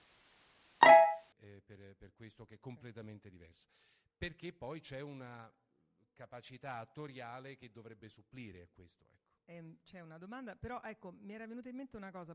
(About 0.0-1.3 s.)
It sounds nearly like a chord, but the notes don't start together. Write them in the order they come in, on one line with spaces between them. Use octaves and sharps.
A#5 E5 G#5